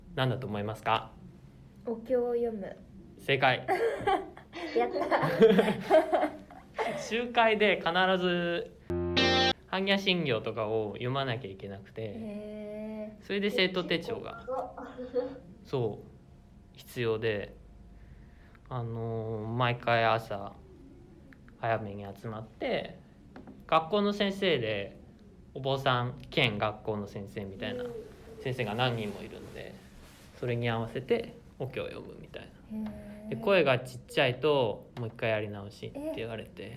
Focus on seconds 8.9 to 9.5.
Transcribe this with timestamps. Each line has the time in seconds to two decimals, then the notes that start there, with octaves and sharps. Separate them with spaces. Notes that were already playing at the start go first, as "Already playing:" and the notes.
Already playing: F2 F3
9.17 F2 F3 A#3 C4 D4 G4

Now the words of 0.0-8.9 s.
何だと思いますか？お経を読む正解。やった。集会で必ず